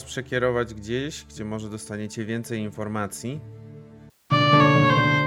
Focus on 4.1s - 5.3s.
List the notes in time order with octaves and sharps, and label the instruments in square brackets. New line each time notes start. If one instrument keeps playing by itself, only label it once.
[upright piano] D3 [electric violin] D5
[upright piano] D3
[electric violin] C#5
[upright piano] D3
[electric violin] C5
[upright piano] D3